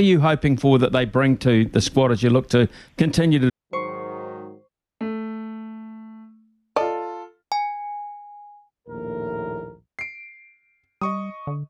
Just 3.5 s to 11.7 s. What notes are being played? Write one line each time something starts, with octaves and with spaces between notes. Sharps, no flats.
G#2 D#3 F#3 C5 C#6
A3
F4 A4 D5 D#5
G#5
A#1 D#2 A2 A#4
C7 D7
G3 D#5 C#6 D#6
D3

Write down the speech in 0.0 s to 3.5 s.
you hoping for that they bring to the squad as you look to continue to